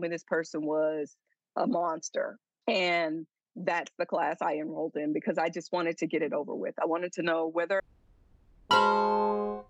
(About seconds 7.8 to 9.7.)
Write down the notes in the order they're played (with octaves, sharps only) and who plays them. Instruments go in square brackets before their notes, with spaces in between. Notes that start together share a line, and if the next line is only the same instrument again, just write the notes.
[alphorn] G#3 [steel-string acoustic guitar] F#4 C5 [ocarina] A5 [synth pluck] B5 F6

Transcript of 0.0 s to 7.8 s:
me this person was a monster. And that's the class I enrolled in because I just wanted to get it over with. I wanted to know whether